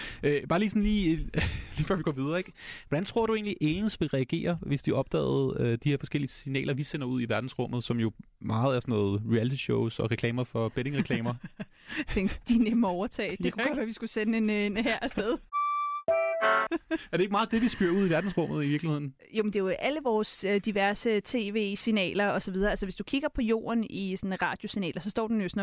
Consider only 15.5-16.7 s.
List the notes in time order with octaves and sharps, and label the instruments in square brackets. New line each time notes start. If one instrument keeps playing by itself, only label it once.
[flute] D6
[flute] G4 [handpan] E5
[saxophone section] C3 F#3 A3 [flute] F6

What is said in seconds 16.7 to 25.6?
er det ikke meget det, vi spyrer ud i verdensrummet i virkeligheden? Jo, men det er jo alle vores øh, diverse tv-signaler og så videre. Altså, hvis du kigger på jorden i sådan en radiosignaler, så står den jo sådan